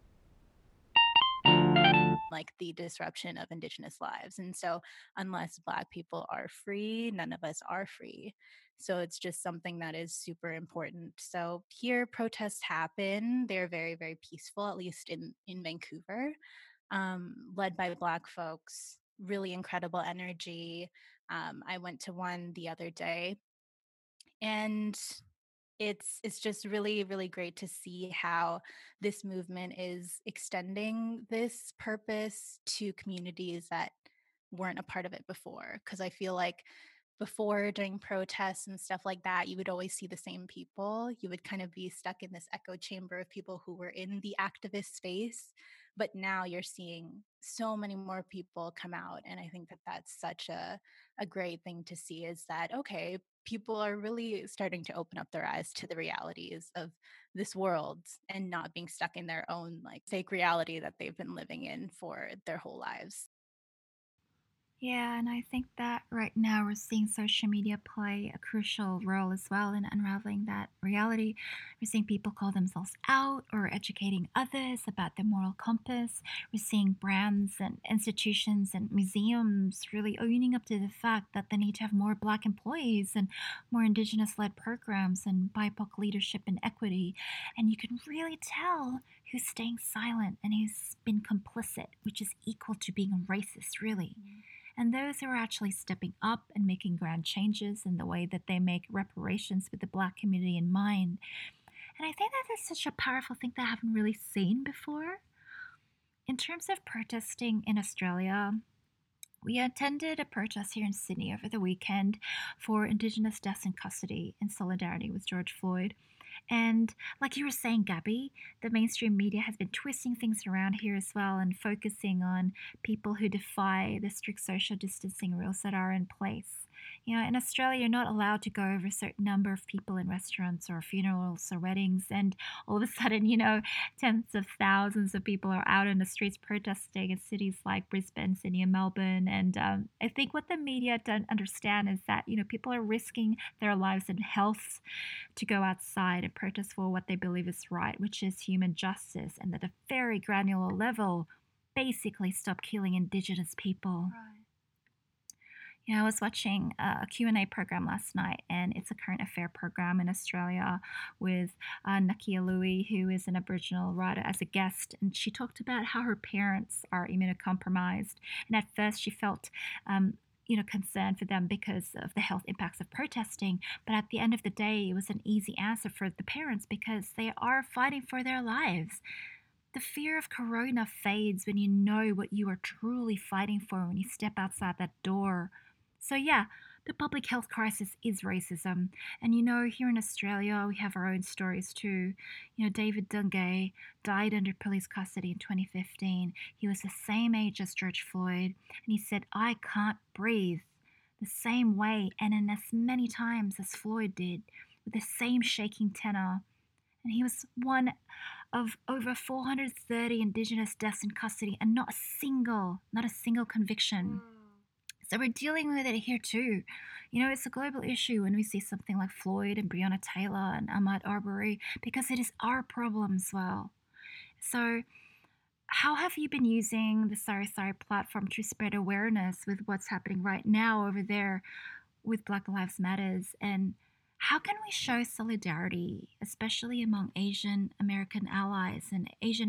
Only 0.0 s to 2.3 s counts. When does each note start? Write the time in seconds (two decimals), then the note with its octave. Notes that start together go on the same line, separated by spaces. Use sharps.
0.96 A#5
1.16 A#5
1.22 C6
1.45 D2 D3 F3 A#5
1.76 F5
1.84 G5
1.94 A5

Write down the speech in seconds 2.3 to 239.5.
like the disruption of indigenous lives and so unless black people are free none of us are free. So it's just something that is super important. So here protests happen. They're very very peaceful at least in in vancouver um, led by black folks really incredible energy. Um, i went to one the other day and it's it's just really really great to see how this movement is extending this purpose to communities that weren't a part of it before because i feel like before during protests and stuff like that you would always see the same people. You would kind of be stuck in this echo chamber of people who were in the activist space but now you're seeing so many more people come out and i think that that's such a, a great thing to see is that okay people are really starting to open up their eyes to the realities of this world and not being stuck in their own like fake reality that they've been living in for their whole lives yeah, and I think that right now we're seeing social media play a crucial role as well in unraveling that reality. We're seeing people call themselves out or educating others about their moral compass. We're seeing brands and institutions and museums really owning up to the fact that they need to have more Black employees and more Indigenous led programs and BIPOC leadership and equity. And you can really tell who's staying silent and who's been complicit, which is equal to being racist, really. Mm-hmm and those who are actually stepping up and making grand changes in the way that they make reparations with the Black community in mind. And I think that is such a powerful thing that I haven't really seen before. In terms of protesting in Australia, we attended a protest here in Sydney over the weekend for Indigenous deaths in custody in solidarity with George Floyd. And like you were saying, Gabby, the mainstream media has been twisting things around here as well and focusing on people who defy the strict social distancing rules that are in place. You know, in Australia, you're not allowed to go over a certain number of people in restaurants or funerals or weddings. And all of a sudden, you know, tens of thousands of people are out in the streets protesting in cities like Brisbane, Sydney, and Melbourne. And um, I think what the media don't understand is that, you know, people are risking their lives and health to go outside and protest for what they believe is right, which is human justice. And at a very granular level, basically stop killing Indigenous people. Right Know, I was watching a Q&A program last night, and it's a current affair program in Australia with uh, Nakkiah Lui, who is an Aboriginal writer, as a guest. And she talked about how her parents are immunocompromised. And at first, she felt um, you know, concern for them because of the health impacts of protesting. But at the end of the day, it was an easy answer for the parents because they are fighting for their lives. The fear of corona fades when you know what you are truly fighting for when you step outside that door. So, yeah, the public health crisis is racism. And you know, here in Australia, we have our own stories too. You know, David Dungay died under police custody in 2015. He was the same age as George Floyd, and he said, I can't breathe the same way and in as many times as Floyd did, with the same shaking tenor. And he was one of over 430 Indigenous deaths in custody, and not a single, not a single conviction. Hmm. So we're dealing with it here too. You know, it's a global issue when we see something like Floyd and Breonna Taylor and Ahmaud Arbery because it is our problem as well. So, how have you been using the Sari Sari platform to spread awareness with what's happening right now over there with Black Lives Matters? And how can we show solidarity, especially among Asian American allies and Asian